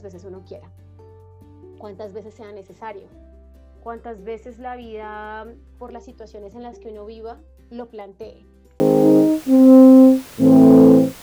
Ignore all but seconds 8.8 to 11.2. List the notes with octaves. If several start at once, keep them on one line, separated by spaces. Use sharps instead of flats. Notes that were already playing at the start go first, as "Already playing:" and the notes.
Already playing: D#3 G#3 C4
D#4
C4
A2 E3 A3 C4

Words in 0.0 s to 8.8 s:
veces uno quiera, cuantas veces sea necesario, cuantas veces la vida, por las situaciones en las que uno viva, lo plantee.